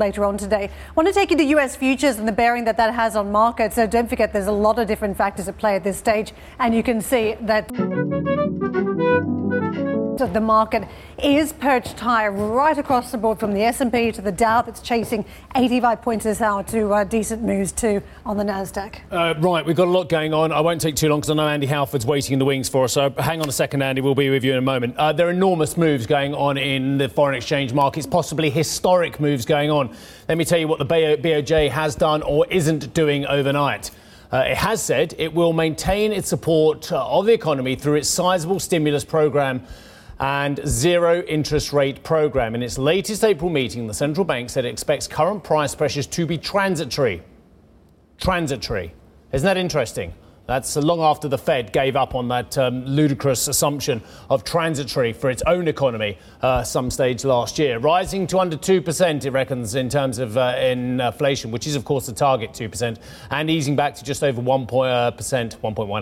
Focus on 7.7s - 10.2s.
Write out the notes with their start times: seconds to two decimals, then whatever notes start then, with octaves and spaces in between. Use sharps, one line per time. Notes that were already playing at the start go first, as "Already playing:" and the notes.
Already playing: B3
7.78 F#3 A4
7.91 C#5
7.95 D3 B4
8.11 E2 C#5
8.25 B3 C#5
8.36 D5
8.44 F#3
8.61 B3 G4
8.74 F#4
8.78 G3
8.86 G4
8.95 E3 B4
9.11 G2
9.27 B3
9.43 G3
9.51 B4
9.60 E3 A4
9.77 C#4
9.85 C#5
9.93 A3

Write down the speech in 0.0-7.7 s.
later on today. I want to take you to US futures and the bearing that that has on markets. So don't forget there's a lot of different factors at play at this stage. And you can see that